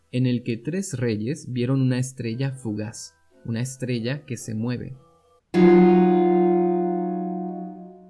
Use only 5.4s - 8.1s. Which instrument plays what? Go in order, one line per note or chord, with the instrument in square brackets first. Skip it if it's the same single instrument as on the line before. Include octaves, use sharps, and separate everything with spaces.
[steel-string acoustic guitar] F#3 D#4 F4